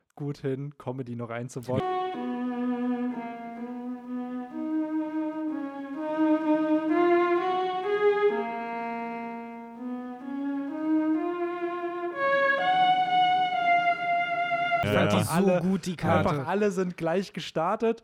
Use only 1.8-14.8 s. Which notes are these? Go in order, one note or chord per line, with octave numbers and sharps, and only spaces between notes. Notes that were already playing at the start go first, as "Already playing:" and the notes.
Already playing: F#4
B3
A#3
B3
B3
D#4
C#4
D#4
D#4
F4
F#4
G#4
A#3
B3
C#4
D#4
F4
C#5
F#5
F#5
F5
F5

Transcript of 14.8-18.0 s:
Ja, Ich fand ja. die so alle, gut, die Karte. Einfach alle sind gleich gestartet.